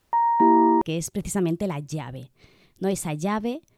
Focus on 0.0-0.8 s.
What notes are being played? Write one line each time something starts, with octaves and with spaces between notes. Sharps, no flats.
A#5
A#3 E4 G4 A#5